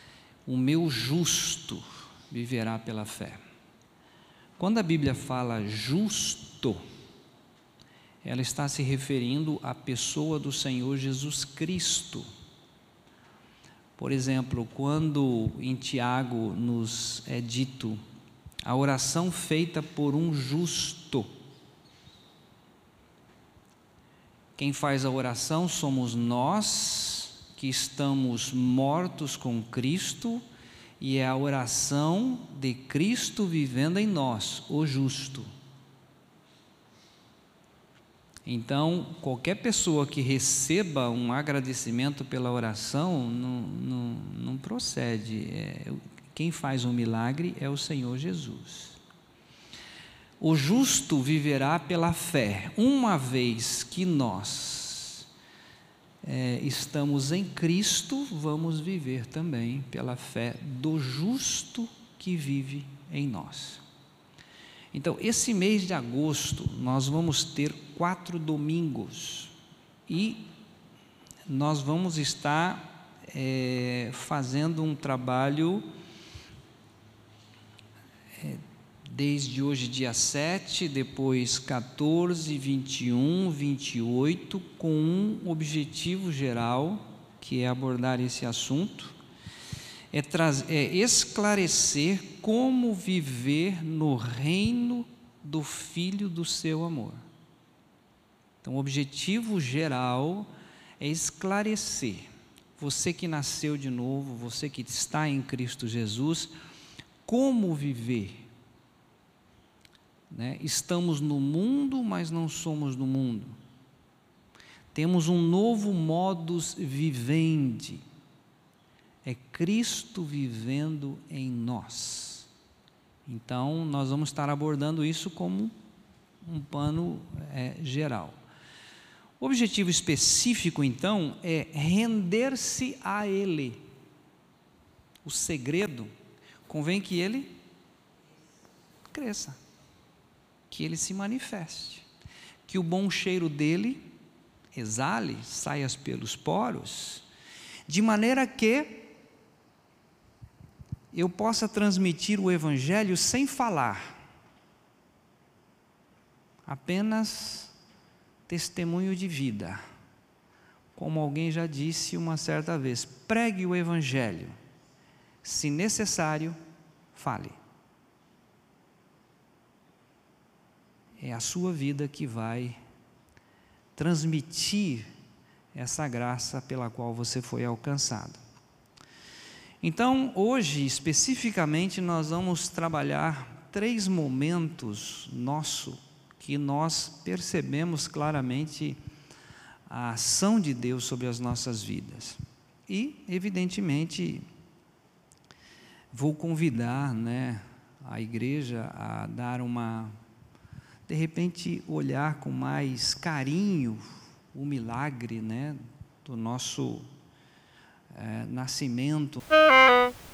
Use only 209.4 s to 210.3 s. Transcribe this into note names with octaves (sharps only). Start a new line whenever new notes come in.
D#4
C4
B3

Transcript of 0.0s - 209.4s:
O meu justo viverá pela fé. Quando a Bíblia fala justo, ela está se referindo à pessoa do Senhor Jesus Cristo. Por exemplo, quando em Tiago nos é dito a oração feita por um justo, Quem faz a oração somos nós que estamos mortos com Cristo e é a oração de Cristo vivendo em nós, o justo. Então, qualquer pessoa que receba um agradecimento pela oração não, não, não procede. É, quem faz um milagre é o Senhor Jesus. O justo viverá pela fé, uma vez que nós é, estamos em Cristo, vamos viver também pela fé do justo que vive em nós. Então, esse mês de agosto, nós vamos ter quatro domingos e nós vamos estar é, fazendo um trabalho. É, desde hoje, dia 7, depois 14, 21, 28, com um objetivo geral, que é abordar esse assunto, é, é esclarecer como viver no reino do Filho do seu amor. Então, o objetivo geral é esclarecer. Você que nasceu de novo, você que está em Cristo Jesus, como viver né? Estamos no mundo, mas não somos do mundo. Temos um novo modus vivendi. É Cristo vivendo em nós. Então, nós vamos estar abordando isso como um pano é, geral. O objetivo específico, então, é render-se a Ele. O segredo, convém que Ele cresça que ele se manifeste, que o bom cheiro dele exale, saia pelos poros, de maneira que eu possa transmitir o Evangelho sem falar, apenas testemunho de vida. Como alguém já disse uma certa vez, pregue o Evangelho, se necessário, fale. É a sua vida que vai transmitir essa graça pela qual você foi alcançado. Então, hoje, especificamente, nós vamos trabalhar três momentos nosso que nós percebemos claramente a ação de Deus sobre as nossas vidas. E, evidentemente, vou convidar, né, a igreja a dar uma de repente olhar com mais carinho o milagre, né, do nosso é, nascimento,